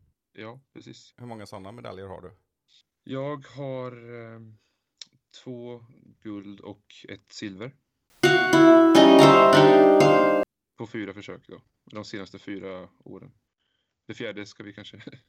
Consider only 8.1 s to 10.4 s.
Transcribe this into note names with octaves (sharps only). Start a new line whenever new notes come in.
F#4 F5
E4
G3 C#4 D#4 D#5
C5 E5 F5 A#5
D4 D#4 G4
C5 F5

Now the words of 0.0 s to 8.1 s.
Ja, precis. Hur många sådana medaljer har du? Jag har eh, två guld och ett silver